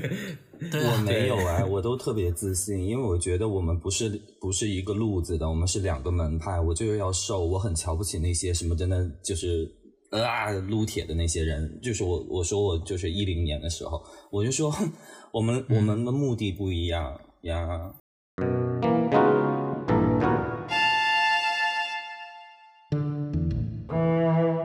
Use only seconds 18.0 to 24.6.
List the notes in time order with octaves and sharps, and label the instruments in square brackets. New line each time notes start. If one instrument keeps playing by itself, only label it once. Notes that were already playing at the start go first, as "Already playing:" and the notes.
[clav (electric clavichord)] F#2 B2
E3 A#3
C#3 G#3 B3 D#4 F4 F#4
A#1 G2 E3 A4 A#5
D#2 A#2 B3 F#4 A#4
[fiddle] F5 A5
[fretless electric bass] D3
E2
A1
[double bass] E3